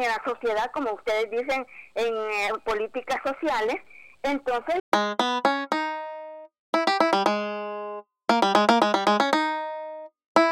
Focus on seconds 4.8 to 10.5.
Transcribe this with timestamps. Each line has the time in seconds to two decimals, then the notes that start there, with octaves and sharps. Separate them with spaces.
4.93 G#3
5.19 B3
5.45 C#4
5.72 D#4
6.74 E4
6.87 G4
7.00 E4
7.13 G3
7.26 G#3
8.29 A#3
8.42 G3
8.55 G#3
8.69 A#3
8.82 G#3
8.94 G3
9.07 G#3
9.20 C#4
9.33 D#4
10.36 E4